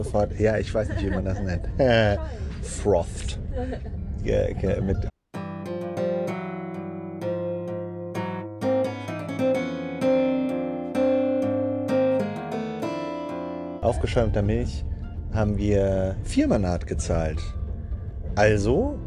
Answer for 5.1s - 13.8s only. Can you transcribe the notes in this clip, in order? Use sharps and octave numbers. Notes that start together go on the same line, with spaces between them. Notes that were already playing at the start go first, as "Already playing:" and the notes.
G2 E3
F3
G2
F3 G3
G2 E3 F#3
G2
G#2 F3
G#2
G#2 E3 F#3
G#2 A#3 C4
B3 C#4
E3 D#4
D4
C#4
C4 D4
F2 B3 C#4
D#3 C4 D4
F2
G#2 C4 D4
G#2
D#3 A#3 C4
G#3 A#3
E2
A3 B3
F2 D4 E4
F2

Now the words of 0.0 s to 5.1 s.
fort. Ja, ich weiß nicht, wie man das nennt. Frothed. Mit